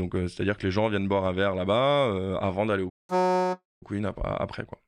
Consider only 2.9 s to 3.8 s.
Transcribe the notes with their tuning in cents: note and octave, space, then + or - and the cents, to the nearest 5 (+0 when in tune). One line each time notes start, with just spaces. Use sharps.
F#3 -20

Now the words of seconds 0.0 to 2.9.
Donc euh, c'est-à-dire que les gens viennent boire un verre là-bas euh, avant d'aller au